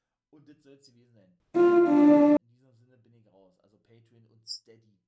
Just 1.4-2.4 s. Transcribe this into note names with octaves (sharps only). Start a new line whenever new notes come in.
F4
D4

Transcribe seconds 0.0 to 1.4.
Und das soll es gewesen sein.